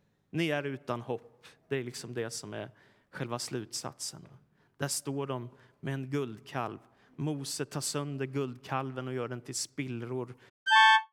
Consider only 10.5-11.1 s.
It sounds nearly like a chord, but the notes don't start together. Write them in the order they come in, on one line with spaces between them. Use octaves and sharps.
G6 A5 C#6